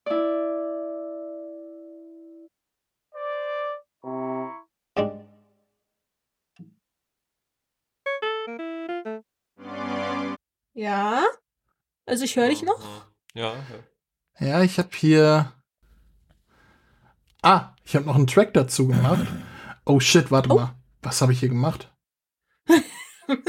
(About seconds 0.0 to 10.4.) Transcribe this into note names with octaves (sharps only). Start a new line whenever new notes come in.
E4 D5
C5 D5
C3 E4 A#5 C#6
G#2 G3 G#3 D4
C#5
A4
A#3
E4
F4
A3
G2 B3 C#4 D5 C6 D6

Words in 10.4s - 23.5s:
ja. Also ich höre dich noch. Ja. Ja, ich habe hier. Ah, ich habe noch einen Track dazu gemacht. Oh shit, warte mal. Was habe ich hier gemacht?